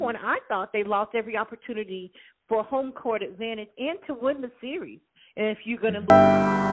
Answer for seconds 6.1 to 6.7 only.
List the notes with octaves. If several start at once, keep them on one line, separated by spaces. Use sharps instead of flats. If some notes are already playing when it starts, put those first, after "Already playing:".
Already playing: G1 G2 G3 E5 G5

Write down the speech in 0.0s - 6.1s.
point, I thought they lost every opportunity for home court advantage and to win the series. And if you're going to mm-hmm.